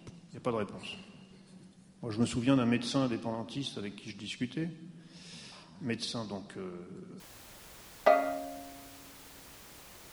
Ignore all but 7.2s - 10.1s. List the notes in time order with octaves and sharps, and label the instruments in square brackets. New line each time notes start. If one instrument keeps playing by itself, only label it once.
[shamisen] C#4 D#5 F5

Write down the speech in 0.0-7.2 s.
il n'y a pas de réponse. Moi, je me souviens d'un médecin indépendantiste avec qui je discutais, médecin donc euh,